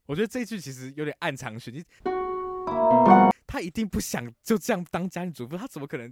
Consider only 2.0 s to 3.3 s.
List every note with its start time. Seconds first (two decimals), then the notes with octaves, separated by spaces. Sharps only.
2.06 F#4
2.67 A#3 E4
2.90 B2
3.05 F3 G3 F#4 F#5